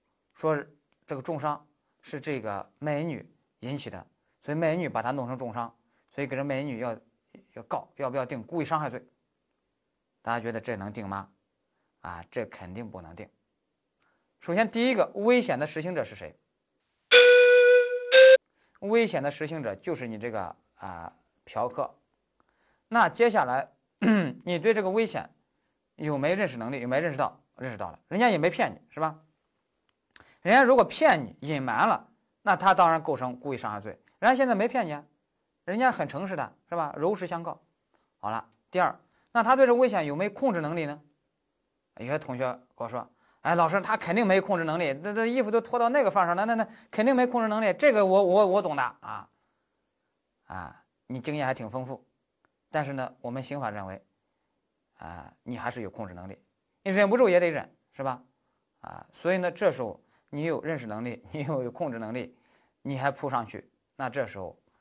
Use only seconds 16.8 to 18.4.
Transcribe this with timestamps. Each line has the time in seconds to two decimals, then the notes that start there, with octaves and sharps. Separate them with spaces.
17.12 B4
18.12 C5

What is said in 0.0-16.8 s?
说这个重伤是这个卖淫女引起的，所以卖淫女把他弄成重伤，所以给这卖淫女要要告，要不要定故意伤害罪？大家觉得这能定吗？啊，这肯定不能定。首先，第一个危险的实行者是谁？